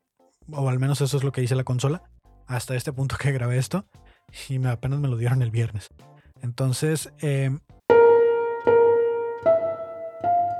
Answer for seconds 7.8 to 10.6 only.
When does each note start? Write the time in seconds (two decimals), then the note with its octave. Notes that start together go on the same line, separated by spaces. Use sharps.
7.90 A#4
8.67 A#4
9.46 E5
10.24 F5